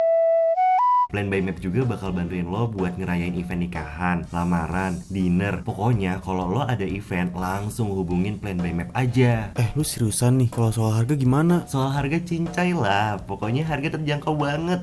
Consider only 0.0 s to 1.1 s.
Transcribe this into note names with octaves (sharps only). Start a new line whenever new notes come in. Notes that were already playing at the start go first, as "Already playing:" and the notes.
Already playing: E5
F#5
B5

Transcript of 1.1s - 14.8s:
Plan by Map juga bakal bantuin lo buat ngerayain event nikahan, lamaran, dinner. Pokoknya kalau lo ada event langsung hubungin Plan by Map aja. Eh, lu seriusan nih? Kalau soal harga gimana? Soal harga cincai lah, pokoknya harga terjangkau banget.